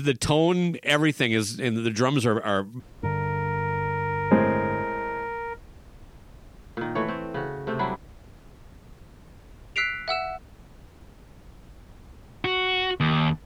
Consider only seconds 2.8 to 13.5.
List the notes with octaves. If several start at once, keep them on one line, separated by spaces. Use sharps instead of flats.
G2 D3 A#4
A2 G#3 C4
A#2 D#3
E3 A3 C#5
C4
C#3 F#4
C3 A3 C4
F#3 G3 D4 E4
E6 F#6 B6 C7 D7 F7
E5 F#5 E6 E7
F#4
D#2